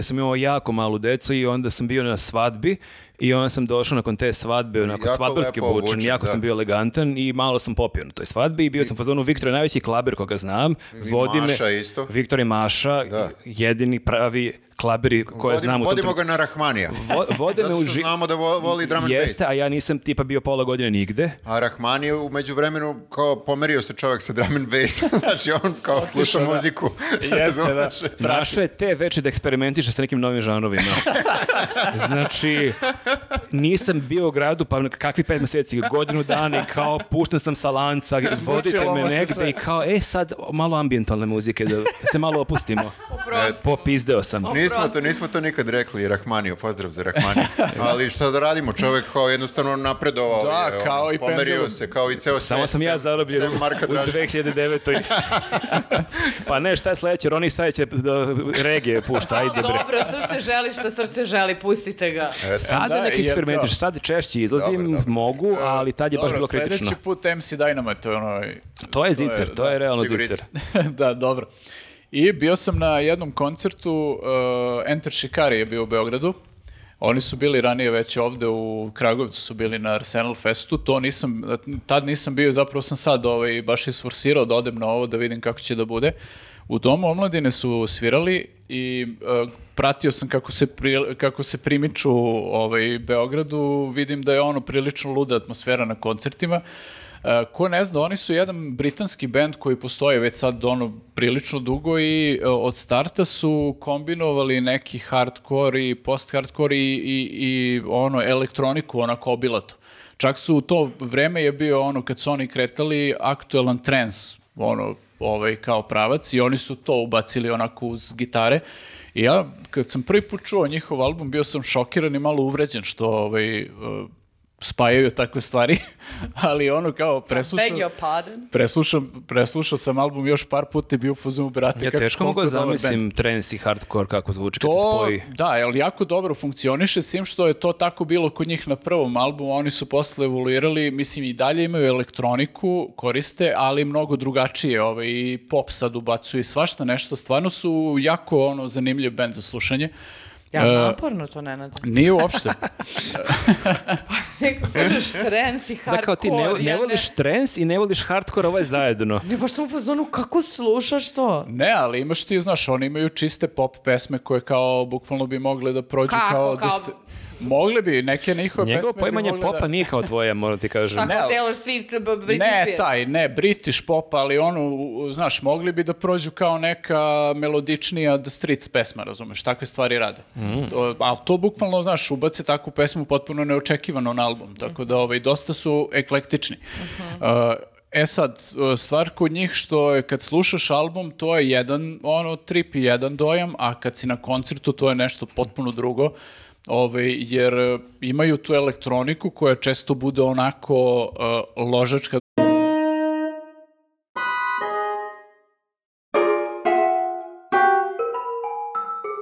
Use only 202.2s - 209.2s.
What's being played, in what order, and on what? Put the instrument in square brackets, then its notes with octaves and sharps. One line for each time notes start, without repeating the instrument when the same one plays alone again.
[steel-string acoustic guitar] D#4
[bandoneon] B5 D#6 F#6 [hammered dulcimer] C6
[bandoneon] G#4 [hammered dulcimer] D#5
[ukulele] F4 G#4 A#4 D5
F4 G#4 E5 F#5
F#4 G4 F5
[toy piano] A#4
B5
G#5
E6
G#4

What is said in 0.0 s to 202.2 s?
sam imao jako malu decu i onda sam bio na svadbi i onda sam došao nakon te svadbe, onako Jako svadbarski obučen, obučen, jako da. sam bio elegantan i malo sam popio na toj svadbi i bio sam u fazonu Viktor je najveći klaber koga znam. Vodi me- Maša isto. Viktor je Maša, Da. jedini pravi klaberi koje znamo. u tom vodimo ga na Rahmanija. Vo- vode me u ži- znamo da vo- voli drum and bass. Jeste, a ja nisam tipa bio pola godine nigde. A Rahman je umeđu vremenu kao pomerio se čovjek sa drum and bass. znači on kao sluša da. muziku. Jeste, da. Našao je te veče da eksperimentiše sa nekim novim žanrovima. znači, nisam bio u gradu, pa kakvi pet meseci, godinu dana i kao pušten sam sa lanca, vodite me se negde i kao, e sad malo ambijentalne muzike, da se malo opustimo. Oprosti. Popizdeo sam. Nismo to, nismo to nikad rekli Rahmaniju, pozdrav za Rahmaniju. Ali šta da radimo, čovjek kao jednostavno napredovao Da, je, ono, kao i pomerio Pendulum. se, kao i ceo Samo svet, sam ja sem u, Marka u Dražića. 2009. pa ne, šta je sledeće? Roni sad će da regije pušta, ajde bre. Dobro, srce želi što srce želi, pustite ga. E, Sada Da, neki eksperimentiš, kao- sad češće izlazim, Dobro, dobro. mogu, ali tad je baš Dobro, bilo kritično. Sljedeći put MC Dynamite, to je ono... To je zicer, to je da, realno sigurica. zicer. da, dobro. I bio sam na jednom koncertu, uh, Enter Shikari je bio u Beogradu. Oni su bili ranije već ovde u Kragovcu, su bili na Arsenal Festu. To nisam, tad nisam bio, zapravo sam sad ovaj, baš isforsirao da odem na ovo da vidim kako će da bude. U Domu omladine su svirali i e, pratio sam kako se, pri- kako se primiču ovaj, Beogradu, vidim da je ono prilično luda atmosfera na koncertima. E, ko ne zna, oni su jedan britanski band koji postoji već sad ono prilično dugo i e, od starta su kombinovali neki hardcore i post-hardcore i, i, i ono elektroniku, onako obilato. Čak su u to vreme je bio ono kad su oni kretali aktuelan trans, ono ovaj kao pravac i oni su to ubacili onako uz gitare. I ja kad sam prvi put čuo njihov album bio sam šokiran i malo uvređen što ovaj spajaju takve stvari, ali ono kao preslušao, Beg your pardon. preslušam, preslušao sam album još par puta i bio u fazonu, brate, Ja kako- teško mogu da zamislim trance i hardcore kako zvuči kad se To, spoji. da, jer jako dobro funkcioniše, s tim što je to tako bilo kod njih na prvom albumu, oni su posle evoluirali, mislim i dalje imaju elektroniku, koriste, ali mnogo drugačije, ovaj, i pop sad ubacuju i svašta nešto, stvarno su jako ono, zanimljiv band za slušanje. Ja, E, naporno to, Nenade. Nije uopšte. Neko kažeš trance i Da hardcore. kao ti ne, ne voliš trance i ne voliš hardcore, ovo je zajedno. Ne, baš sam u fazonu, kako slušaš to? Ne, ali imaš ti, znaš, oni imaju čiste pop pesme koje kao bukvalno bi mogle da prođu Kako, kao... kao- Da ste, mogle bi, neke njihove Njegovo pesme poimanje bi mogle popa da... nije kao tvoje, moram ti kažem. Tako Ne, Taylor Swift, Britney ne, Spears. taj, ne, British pop, ali ono, znaš, mogli bi da prođu kao neka melodičnija The Streets pesma, razumeš, takve stvari rade. To, ali to bukvalno, znaš, ubace takvu pesmu potpuno neočekivano na album, tako da ovaj, dosta su eklektični. Uh, E sad, uh, stvar kod njih što je kad slušaš album, to je jedan ono trip i jedan dojam, a kad si na koncertu to je nešto potpuno drugo. Ovaj, jer e, imaju tu elektroniku koja često bude onako uh, ložačka